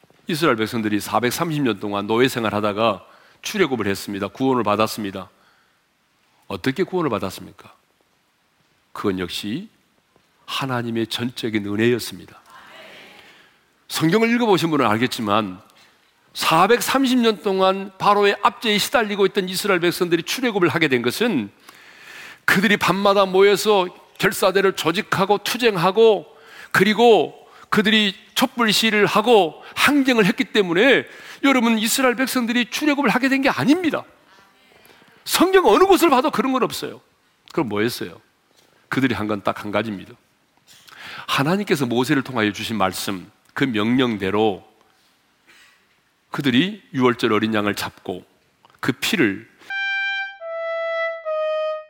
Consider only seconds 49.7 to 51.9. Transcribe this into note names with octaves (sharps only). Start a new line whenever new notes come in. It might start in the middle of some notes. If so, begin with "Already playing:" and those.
Already playing: G5
E5
D#5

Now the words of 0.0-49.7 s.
이스라엘 백성들이 430년 동안 노예 생활하다가 출애굽을 했습니다. 구원을 받았습니다. 어떻게 구원을 받았습니까? 그건 역시 하나님의 전적인 은혜였습니다. 성경을 읽어보신 분은 알겠지만 430년 동안 바로의 압제에 시달리고 있던 이스라엘 백성들이 출애굽을 하게 된 것은 그들이 밤마다 모여서 결사대를 조직하고 투쟁하고 그리고 그들이 촛불 시위를 하고 항쟁을 했기 때문에 여러분 이스라엘 백성들이 출애굽을 하게 된 게 아닙니다. 성경 어느 곳을 봐도 그런 건 없어요. 그럼 뭐였어요? 그들이 한 건 딱 한 가지입니다. 하나님께서 모세를 통하여 주신 말씀, 그 명령대로 그들이 유월절 어린 양을 잡고 그 피를